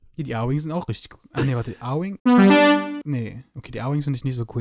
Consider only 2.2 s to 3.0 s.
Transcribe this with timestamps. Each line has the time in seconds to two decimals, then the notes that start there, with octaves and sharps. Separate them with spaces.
2.25 B3
2.37 G3
2.49 D4